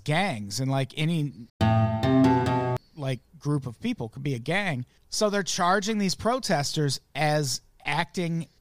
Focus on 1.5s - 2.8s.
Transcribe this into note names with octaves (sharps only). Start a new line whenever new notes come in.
A2
C3
B2
B2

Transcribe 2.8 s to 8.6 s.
like group of people could be a gang. So they're charging these protesters as acting